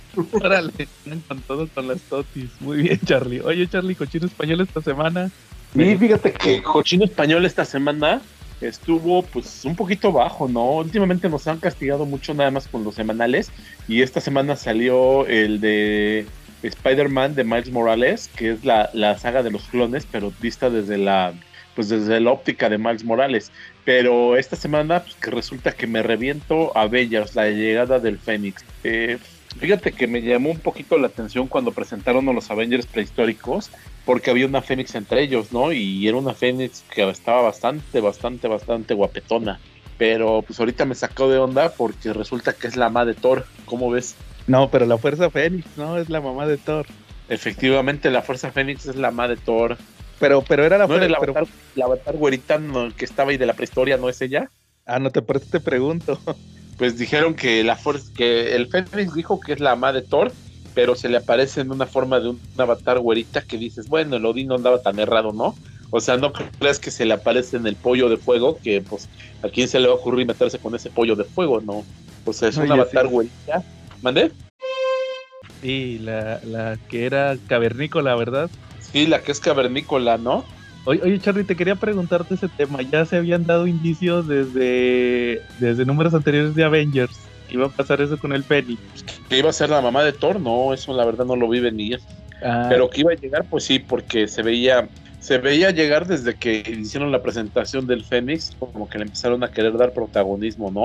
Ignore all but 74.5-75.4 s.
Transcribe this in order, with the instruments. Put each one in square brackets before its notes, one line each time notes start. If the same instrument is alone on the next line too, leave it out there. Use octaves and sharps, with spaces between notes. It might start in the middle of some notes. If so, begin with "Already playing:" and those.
[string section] C5